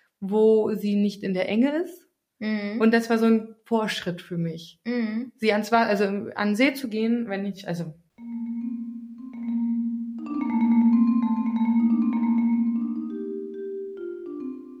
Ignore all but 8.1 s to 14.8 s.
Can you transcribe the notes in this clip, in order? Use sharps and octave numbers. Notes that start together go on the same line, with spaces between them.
A#3
A3
A#3
C4
C4
A#3
A3
A#3
D#4
D4
C4
A#3
A3
A#3
A3
A#3
C4
C4
A3
C4
A#3
A3
A#3
D#4
D4
C4
A#3
A3
A#3
C4
C4
D4
D#4
D#4
G4
G4
F4
D4
C4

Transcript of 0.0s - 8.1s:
wo sie nicht in der Enge ist. Mhm. Und das war so ein Vorschritt für mich. Mhm. Sie ans also an See zu gehen, wenn ich, also